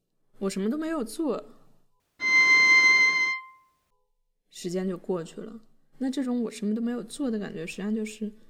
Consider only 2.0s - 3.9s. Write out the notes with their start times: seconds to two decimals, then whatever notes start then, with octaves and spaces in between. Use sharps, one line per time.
2.24 C6 C7